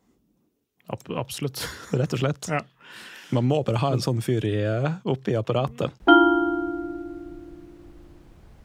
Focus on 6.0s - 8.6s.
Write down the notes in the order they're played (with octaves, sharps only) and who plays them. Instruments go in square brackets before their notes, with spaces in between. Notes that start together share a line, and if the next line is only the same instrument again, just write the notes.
[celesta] D4 E4 F4 F5 F6 G7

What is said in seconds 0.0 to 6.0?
ab, Absolutt. rett og slett. Ja. Man må bare ha en sånn fyr i, eh, oppi apparatet.